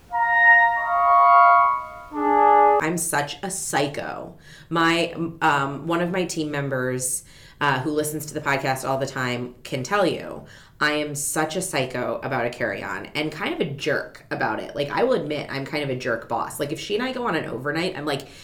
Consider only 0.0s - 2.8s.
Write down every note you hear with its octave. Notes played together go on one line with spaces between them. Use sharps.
F5 A#5
D#5 F5 B5 C#6
D4 G#4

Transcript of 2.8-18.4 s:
I'm such a psycho. My um, one of my team members uh, who listens to the podcast all the time can tell you. I am such a psycho about a carry on and kind of a jerk about it. Like, I will admit, I'm kind of a jerk boss. Like, if she and I go on an overnight, I'm like,